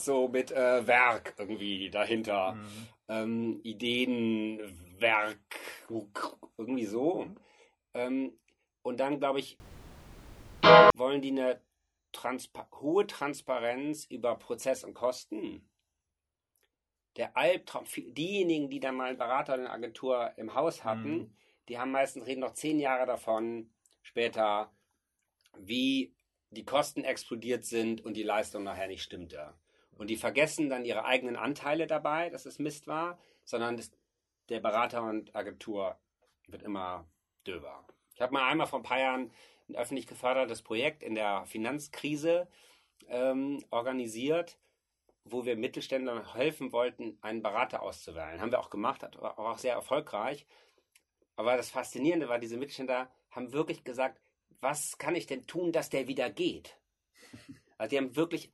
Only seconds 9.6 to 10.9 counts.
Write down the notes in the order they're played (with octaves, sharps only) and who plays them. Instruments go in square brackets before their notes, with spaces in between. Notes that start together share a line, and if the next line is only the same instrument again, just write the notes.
[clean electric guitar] E3 G#3 A#3 [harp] B4 D#5 C6